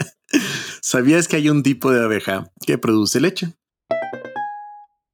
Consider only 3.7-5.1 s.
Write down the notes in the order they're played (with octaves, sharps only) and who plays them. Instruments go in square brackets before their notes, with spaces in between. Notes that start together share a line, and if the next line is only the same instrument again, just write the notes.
[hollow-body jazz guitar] E5
G5
C5
C5
G#5